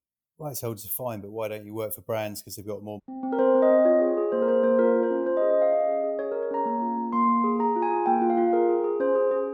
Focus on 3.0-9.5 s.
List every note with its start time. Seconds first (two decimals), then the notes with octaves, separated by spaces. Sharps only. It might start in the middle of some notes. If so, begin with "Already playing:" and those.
3.08 C4
3.23 C4
3.33 A#4
3.39 C4 C5
3.55 C4
3.62 D#5
3.70 C4
3.85 F4 C#5
4.01 G#4
4.17 G#4
4.32 A#3 C5
4.42 A#4
4.48 G#4 C5
4.63 A#3 C5
4.79 F4 A#4
4.95 F4
5.03 C5
5.11 C#4
5.26 C#4 C5
5.37 D#5
5.41 G#4
5.50 D#5
5.58 C#4 F5
5.73 C#4 D#5
5.88 G#4
6.03 G#4
6.19 G#4 C#5
6.32 A#4
6.35 G#4
6.43 C#5
6.51 C#4 A#5
6.66 A#3 A#5
6.82 F4
6.97 A#3
7.13 A#3 C6
7.28 A#3
7.44 G#4
7.59 G#4 A#5
7.76 F4
7.82 G#5
7.91 G#4
8.06 A#3 G5
8.22 F4
8.30 F5
8.37 F4
8.53 G#4 A#4
8.69 G#4
8.84 G#4
9.00 C#4 C5
9.15 G#4
9.31 G#4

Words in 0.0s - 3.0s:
rights holders are fine, but why don't you work for brands because they've got more